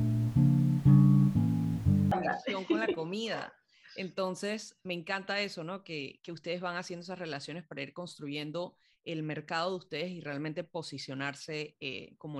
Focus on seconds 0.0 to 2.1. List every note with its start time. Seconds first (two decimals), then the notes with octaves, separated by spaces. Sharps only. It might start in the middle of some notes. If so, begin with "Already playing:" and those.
Already playing: A#2 A3 D4
0.36 C#3 F3 A#3 D4
0.85 C#3 G3 D4
1.35 A2 E3 A#3 C#4
1.85 G2 D3 G3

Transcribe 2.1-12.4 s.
conexión con la comida. Entonces, me encanta eso, ¿no? Que, ustedes van haciendo esas relaciones para ir construyendo el mercado de ustedes y realmente posicionarse eh, como